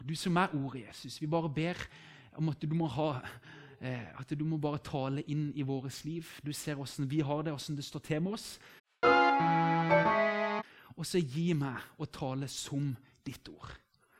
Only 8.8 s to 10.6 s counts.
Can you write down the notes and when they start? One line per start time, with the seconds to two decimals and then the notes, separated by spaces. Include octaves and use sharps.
9.03 C#4 F4 B4 F5 D#6 F6
9.40 E3
9.89 D5 A5 G6 C#7
10.05 G#3 E5 A5 C#6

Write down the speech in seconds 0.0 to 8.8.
Du som er ordet, Jesus. Vi bare ber om at du må ha eh, at du må bare tale inn i vårt liv. Du ser åssen vi har det, åssen det står til med oss.